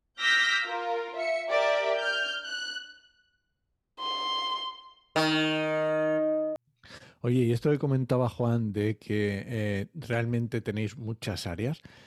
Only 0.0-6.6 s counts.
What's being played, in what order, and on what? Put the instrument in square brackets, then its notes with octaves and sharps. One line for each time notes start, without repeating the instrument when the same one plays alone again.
[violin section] D6 E6 F6 G6 A#6 B6
F4 A#4
E5 C#7
G4 A#4 D5 E5
F6 G6
F#6
[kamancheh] C6
[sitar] D#3